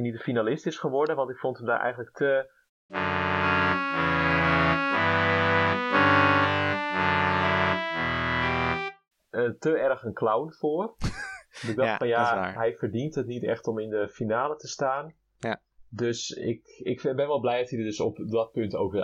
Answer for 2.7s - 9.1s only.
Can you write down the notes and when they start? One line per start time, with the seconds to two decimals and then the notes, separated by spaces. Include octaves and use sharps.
2.92 F#2 D3
3.41 C#4
3.92 E2 C#3 E3
4.42 C#4
4.92 G2 E3 B3
5.91 G2 D3 C#4
6.41 D4
6.92 F#2 D3
7.42 E4
7.92 E2 B2
8.41 G4